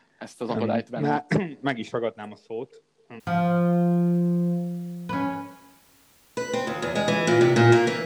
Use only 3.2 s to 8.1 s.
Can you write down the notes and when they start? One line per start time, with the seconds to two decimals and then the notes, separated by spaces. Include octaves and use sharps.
3.27 F3
5.09 C#4 B4
6.37 B4
6.53 C4
6.67 D#2
6.82 E2
6.95 G#3
7.08 E3
7.27 A#2
7.41 C3
7.56 A#2
7.72 A#3
7.87 E3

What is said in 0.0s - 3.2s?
ezt az akadályt venni? Meg is ragadnám a szót.